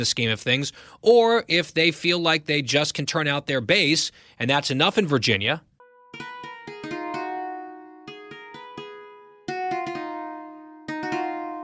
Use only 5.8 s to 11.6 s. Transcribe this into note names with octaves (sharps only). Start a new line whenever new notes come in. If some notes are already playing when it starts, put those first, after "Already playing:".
Already playing: B4
A#4
B4
A#4
G#4
D#4
F4
F#4
G#4
A#4
B4
G#4
F#4
F4
F4
D#4
D#4
F#4
F4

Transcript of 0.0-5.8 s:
scheme of things, or if they feel like they just can turn out their base and that's enough in Virginia,